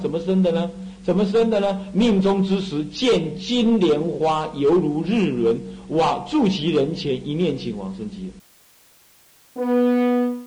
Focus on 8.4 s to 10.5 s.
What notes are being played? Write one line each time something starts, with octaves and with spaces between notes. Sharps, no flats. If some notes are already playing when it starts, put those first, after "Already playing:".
B3